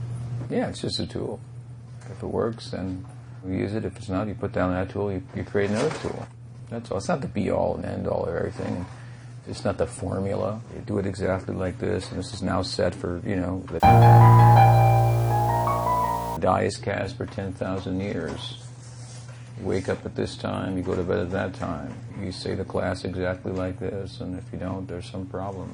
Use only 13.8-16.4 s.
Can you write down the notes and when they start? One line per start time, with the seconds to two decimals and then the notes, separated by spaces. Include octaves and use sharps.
13.83 A#1 A#2 G5
14.02 G#5
14.21 B5
14.39 G#5
14.56 G5
15.30 G#5
15.49 A#5
15.67 C#6
15.86 B5
16.03 A#5